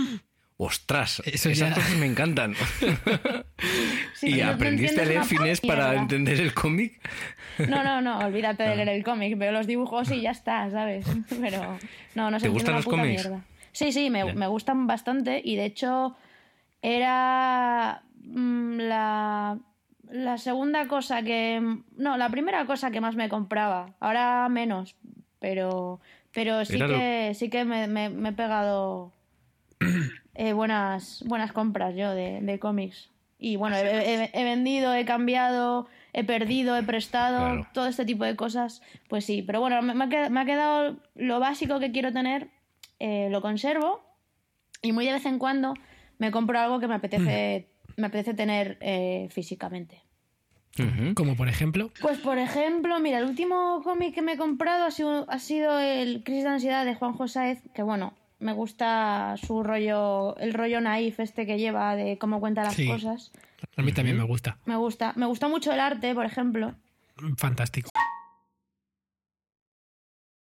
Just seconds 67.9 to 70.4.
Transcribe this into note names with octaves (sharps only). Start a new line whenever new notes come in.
A5 A#5 C#6 A#6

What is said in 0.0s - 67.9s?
Ostras, Eso esas ya- cosas me encantan. Sí, ¿Y sí, no- no aprendiste a leer finés para mierda. entender el cómic? No, no, no, olvídate Ah. de leer el cómic. Veo los dibujos y ya está, ¿sabes? Pero no, no se ¿Te gustan entiende una los cómics? mierda. Sí, sí, me, me gustan bastante y de hecho era mm, la, la segunda cosa que... No, la primera cosa que más me compraba. Ahora menos, pero, pero sí que, sí que me, me- me he pegado eh, buenas, buenas compras yo de, de cómics. Y bueno, he, he- he vendido, he cambiado, he perdido, he prestado, Claro. todo este tipo de cosas, pues sí. Pero bueno, me, me ha quedado lo básico que quiero tener, eh, lo conservo y muy de vez en cuando me compro algo que me apetece, me apetece tener eh, físicamente. Como por ejemplo, Pues por ejemplo, mira, el último cómic que me he comprado ha sido, ha sido el Crisis de Ansiedad de Juanjo Saez, que bueno, me gusta su rollo, el rollo naif este que lleva de cómo cuenta las Sí. cosas. a mí también me gusta. Me gusta, me gusta mucho el arte, por ejemplo. Fantástico.